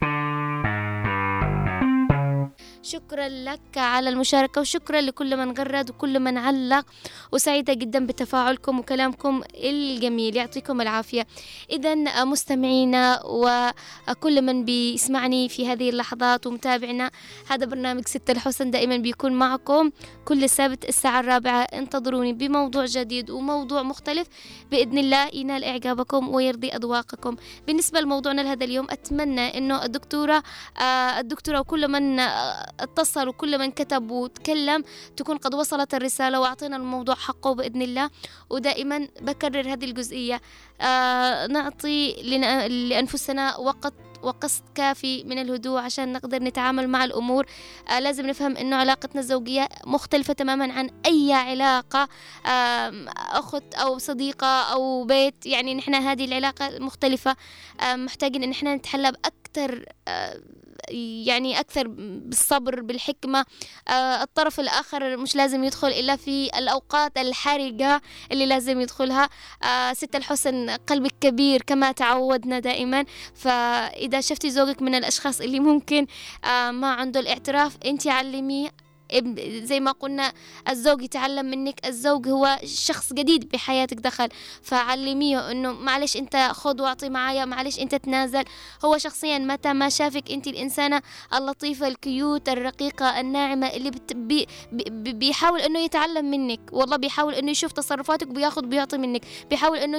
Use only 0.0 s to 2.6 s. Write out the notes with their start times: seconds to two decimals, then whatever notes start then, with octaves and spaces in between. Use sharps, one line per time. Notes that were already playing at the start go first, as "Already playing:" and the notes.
0.02 D3
0.64 G#2
1.04 G2
1.41 G1
1.66 F#2
1.81 C4
2.09 C#3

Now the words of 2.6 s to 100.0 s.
شكرا لك على المشاركة وشكرا لكل من غرد وكل من علق. وسعيدة جدا بتفاعلكم وكلامكم الجميل. يعطيكم العافية. إذا مستمعينا وكل من بيسمعني في هذه اللحظات ومتابعنا هذا برنامج ستة الحسن دائما بيكون معكم. كل سبت الساعة الرابعة انتظروني بموضوع جديد وموضوع مختلف. بإذن الله ينال إعجابكم ويرضي أذواقكم. بالنسبة لموضوعنا لهذا اليوم أتمنى أنه الدكتورة آه الدكتورة وكل من آه اتصل وكل من كتب وتكلم تكون قد وصلت الرسالة وأعطينا الموضوع حقه بإذن الله. ودائما بكرر هذه الجزئية. آه نعطي لأنفسنا وقت وقسط كافي من الهدوء عشان نقدر نتعامل مع الأمور. آه لازم نفهم أنه علاقتنا الزوجية مختلفة تماما عن أي علاقة. آه أخت أو صديقة أو بيت يعني نحن هذه العلاقة مختلفة. آه محتاجين أن إحنا نتحلى بأكثر آه يعني أكثر بالصبر بالحكمة آه الطرف الآخر مش لازم يدخل إلا في الأوقات الحرجة اللي لازم يدخلها. آه ست الحسن قلبك كبير كما تعودنا دائما. فإذا شفتي زوجك من الأشخاص اللي ممكن ما عنده الاعتراف أنت علميه زي ما قلنا الزوج يتعلم منك الزوج هو شخص جديد بحياتك دخل. فعلميه إنه معلش أنت خذ واعطي معايا معلش أنت تنازل. هو شخصيا متى ما شافك أنت الإنسانة اللطيفة ال cute الرقيقة الناعمة اللي بت بي بي بيحاول إنه يتعلم منك. والله بيحاول إنه يشوف تصرفاتك وبياخذ بيعطي منك. بيحاول إنه